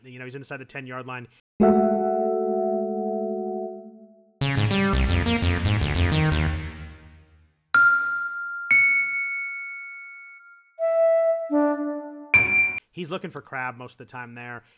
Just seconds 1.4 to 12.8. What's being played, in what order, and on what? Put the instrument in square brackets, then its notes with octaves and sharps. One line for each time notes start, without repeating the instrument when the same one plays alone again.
[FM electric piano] G#3 A3 F#4 A4 E5 F#5
[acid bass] C#3
G#2
G3
C2
F2
A#3
F2
G#2
D2
F2
D#3
D#2
[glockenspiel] F6
C#7
[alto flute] E5
D4
[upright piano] D7